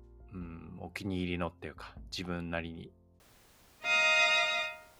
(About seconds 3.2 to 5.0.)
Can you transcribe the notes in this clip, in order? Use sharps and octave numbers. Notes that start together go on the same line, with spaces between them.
D#5 F5 A#5 D#6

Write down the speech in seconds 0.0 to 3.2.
うん、お気に入りのっていうか自分なりに